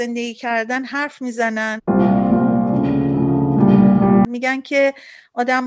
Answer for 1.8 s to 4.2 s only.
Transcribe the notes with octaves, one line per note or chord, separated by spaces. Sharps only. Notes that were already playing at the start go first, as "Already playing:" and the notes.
C2 A#2 G3 C4 F4
C2 A#2 G3 C4 F4
D2 C#3 F3
D2 C#3 F3
C2 A#2 G3
C2 A#2 G3